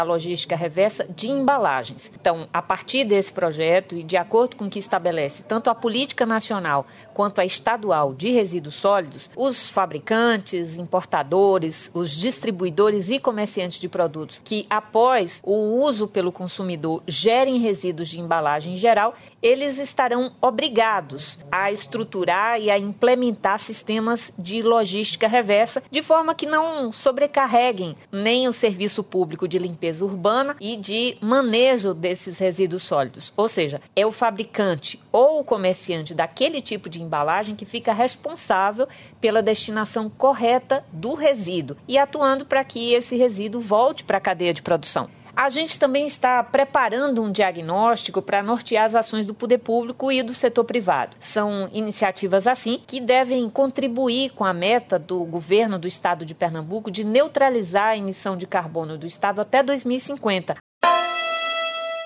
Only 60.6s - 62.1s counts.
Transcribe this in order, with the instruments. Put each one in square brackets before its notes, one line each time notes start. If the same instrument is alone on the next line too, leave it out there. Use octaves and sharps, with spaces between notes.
[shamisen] F4 [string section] E5